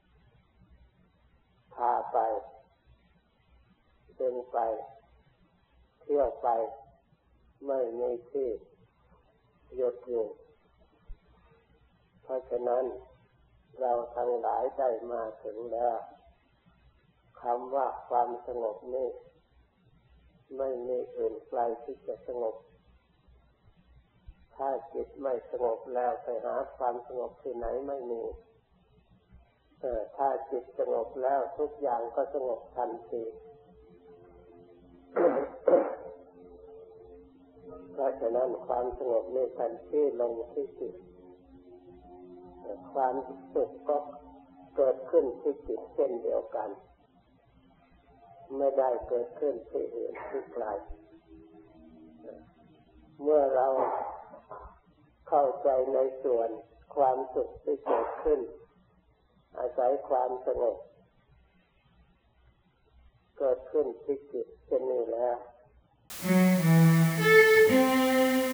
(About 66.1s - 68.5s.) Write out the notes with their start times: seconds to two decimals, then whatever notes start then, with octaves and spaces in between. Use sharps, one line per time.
66.24 F#3
66.59 E3
67.21 A4
67.69 C4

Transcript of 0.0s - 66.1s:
พาไปเดินไปเที่ยวไปไม่มีที่หยุดอยู่เพราะฉะนั้นเราทั้งหลายได้มาถึงแล้วคำว่าความสงบนี้ไม่มีอื่นไกลที่จะสงบถ้าจิตไม่สงบแล้วไปหาความสงบที่ไหนไม่มีถ้าจิตสงบแล้วทุกอย่างก็สงบทันทีเพราะฉะนั้นความสงบในทันทีลงที่จิตความสุขก็เกิดขึ้นที่จิตเช่นเดียวกันไม่ได้เกิดขึ้นที่อื่นที่ไกลเมื่อเราเข้าใจในส่วนความสุขที่เกิดขึ้นอาศัยความสงบเกิดขึ้นที่จิตเช่นนี้แล้ว